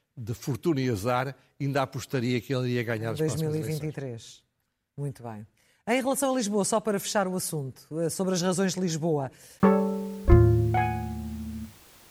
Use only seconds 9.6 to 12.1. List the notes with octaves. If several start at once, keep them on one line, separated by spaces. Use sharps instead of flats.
G3 A4 C#5
D#2 A2 F4 C#5
F#5 G#5